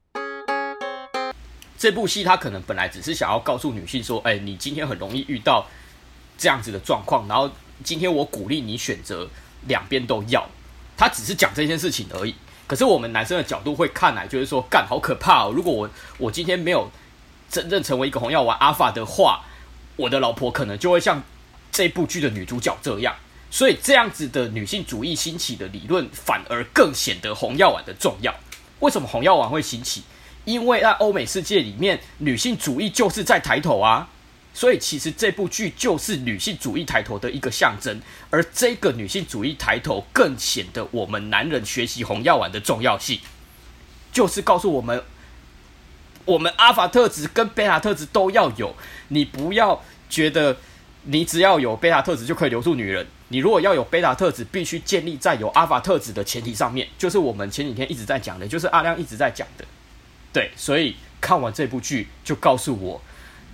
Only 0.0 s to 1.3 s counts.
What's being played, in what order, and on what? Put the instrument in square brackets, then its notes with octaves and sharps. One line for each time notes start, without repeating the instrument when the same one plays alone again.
[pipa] C#4 [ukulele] G#4
[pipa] C#4 [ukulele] G#4
[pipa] C4 [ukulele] C#5
[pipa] C4 [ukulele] G#4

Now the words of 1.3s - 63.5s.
这部戏他可能本来只是想要告诉女性说，哎，你今天很容易遇到。这样子的状况，然后今天我鼓励你选择两边都要，他只是讲这件事情而已。可是我们男生的角度会看来，就是说，干好可怕哦！如果我我今天没有真正成为一个红药丸阿法的话，我的老婆可能就会像这部剧的女主角这样。所以这样子的女性主义兴起的理论，反而更显得红药丸的重要。为什么红药丸会兴起？因为在欧美世界里面，女性主义就是在抬头啊。所以其实这部剧就是女性主义抬头的一个象征，而这个女性主义抬头更显得我们男人学习红药丸的重要性，就是告诉我们，我们阿法特质跟贝塔特质都要有。你不要觉得你只要有贝塔特质就可以留住女人，你如果要有贝塔特质，必须建立在有阿法特质的前提上面，就是我们前几天一直在讲的，就是阿亮一直在讲的。对，所以看完这部剧就告诉我。